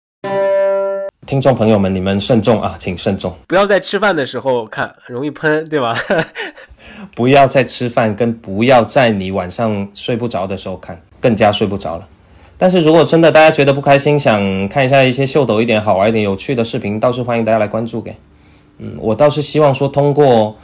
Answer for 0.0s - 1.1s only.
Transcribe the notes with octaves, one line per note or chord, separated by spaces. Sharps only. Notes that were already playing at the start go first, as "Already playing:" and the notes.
G3